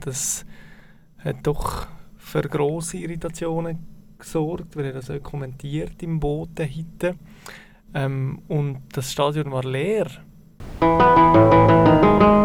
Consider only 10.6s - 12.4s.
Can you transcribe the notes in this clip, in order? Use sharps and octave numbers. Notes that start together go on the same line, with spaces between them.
E3
B3
E3
A2
E3
E3
D#3
G#3
G#3